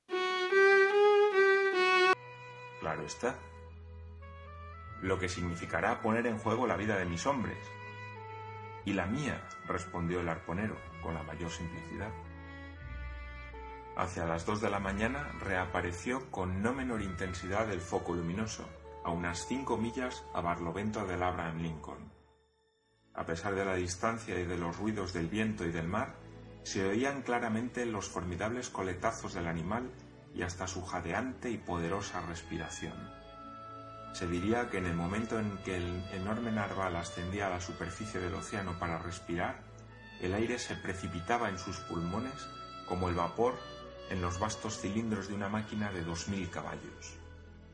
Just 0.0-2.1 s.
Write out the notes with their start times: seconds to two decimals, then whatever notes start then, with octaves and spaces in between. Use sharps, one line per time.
0.11 F#4
0.52 G4
0.93 G#4
1.34 G4
1.75 F#4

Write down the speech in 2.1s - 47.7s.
Claro está, lo que significará poner en juego la vida de mis hombres. Y la mía, respondió el arponero, con la mayor simplicidad. Hacia las dos de la mañana reapareció con no menor intensidad el foco luminoso, a unas cinco millas a barlovento del Abraham Lincoln. A pesar de la distancia y de los ruidos del viento y del mar, se oían claramente los formidables coletazos del animal y hasta su jadeante y poderosa respiración. Se diría que en el momento en que el enorme narval ascendía a la superficie del océano para respirar, el aire se precipitaba en sus pulmones como el vapor en los vastos cilindros de una máquina de dos mil caballos.